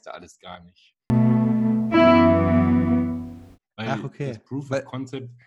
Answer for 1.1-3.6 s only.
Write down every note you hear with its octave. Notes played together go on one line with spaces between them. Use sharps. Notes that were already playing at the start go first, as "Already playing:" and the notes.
Already playing: B2 A3
F#2 E3 B3 E4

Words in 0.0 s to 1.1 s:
da alles gar nicht.